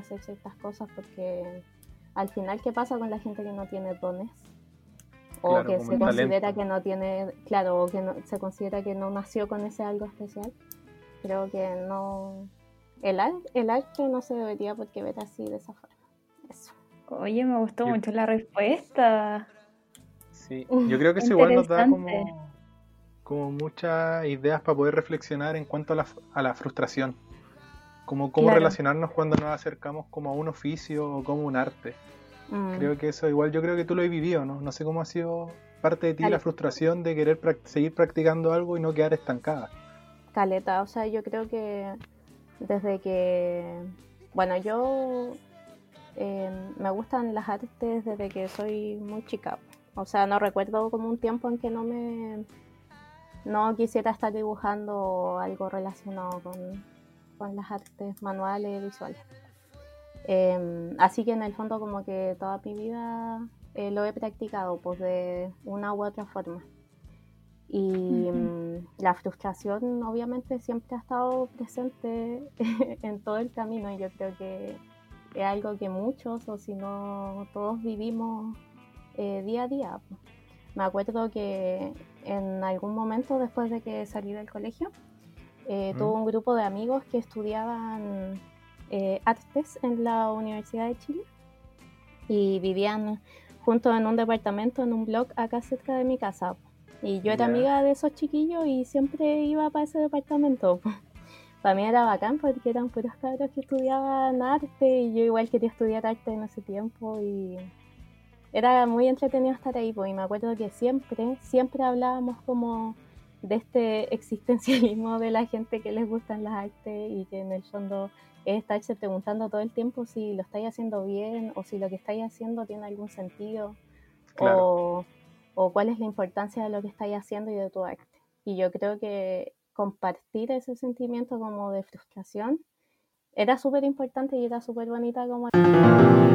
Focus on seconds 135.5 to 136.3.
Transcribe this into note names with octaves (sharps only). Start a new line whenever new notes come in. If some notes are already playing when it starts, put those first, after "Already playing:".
F3
F3
E3
A#2
C3